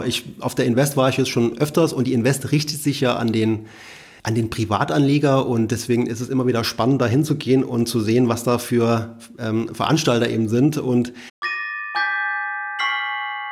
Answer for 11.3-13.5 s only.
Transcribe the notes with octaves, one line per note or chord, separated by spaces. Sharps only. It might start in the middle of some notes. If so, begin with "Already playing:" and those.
D6 A6 A#6 D#7
G#5 D6 G6 A6 B6
G#5 C#6 F6 B6 C7 F#7